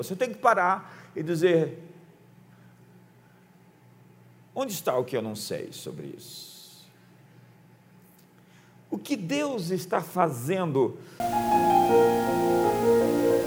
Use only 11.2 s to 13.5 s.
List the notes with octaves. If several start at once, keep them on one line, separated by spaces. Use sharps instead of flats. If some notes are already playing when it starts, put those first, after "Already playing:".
Already playing: A#2 F5
G#5
F3 C4 G#5
G5
A#2 A#4
F3 C4
A#2 G#4
A#4
F3 A#3 D4 C5
A#4
C5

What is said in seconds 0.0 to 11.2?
Você tem que parar e dizer: onde está o que eu não sei sobre isso? O que Deus está fazendo